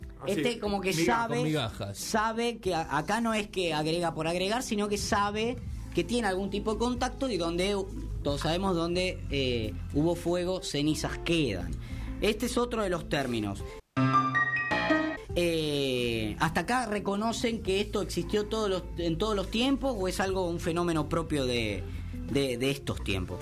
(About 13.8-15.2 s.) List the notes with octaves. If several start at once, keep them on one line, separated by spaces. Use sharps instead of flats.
C3
D6
A#6
D#7
A#1
D#4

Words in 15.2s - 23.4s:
Eh, hasta acá reconocen que esto existió todos los, en todos los tiempos o es algo un fenómeno propio de, de- de estos tiempos.